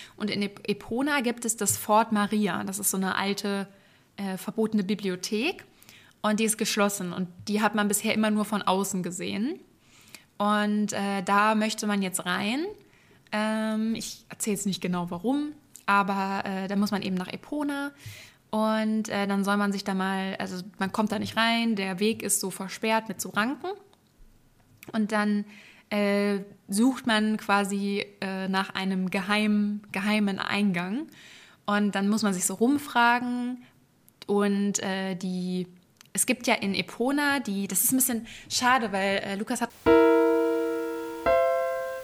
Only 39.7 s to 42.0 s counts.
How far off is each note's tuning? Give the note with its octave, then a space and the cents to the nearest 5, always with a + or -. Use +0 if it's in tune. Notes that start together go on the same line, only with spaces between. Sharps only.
E4 +0 A#4 +0
C5 +0 E5 +35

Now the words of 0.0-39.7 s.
Und in Ep- Epona gibt es das Fort Maria. Das ist so eine alte, äh, verbotene Bibliothek. Und die ist geschlossen. Und die hat man bisher immer nur von außen gesehen. Und äh, da möchte man jetzt rein. Ähm, ich erzähle jetzt nicht genau warum, aber äh, da muss man eben nach Epona. Und äh, dann soll man sich da mal, also man kommt da nicht rein, der Weg ist so versperrt mit so Ranken. Und dann äh, sucht man quasi äh, nach einem geheimen, geheimen Eingang. Und dann muss man sich so rumfragen. Und äh, die, es gibt ja in Epona die, das ist ein bisschen schade, weil äh, Lukas hat